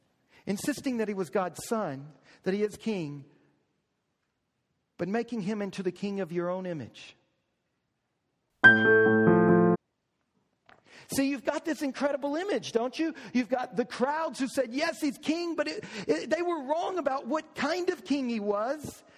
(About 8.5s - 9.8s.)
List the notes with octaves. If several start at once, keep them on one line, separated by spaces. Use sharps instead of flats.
A2 G6
A3
A2
F3
F3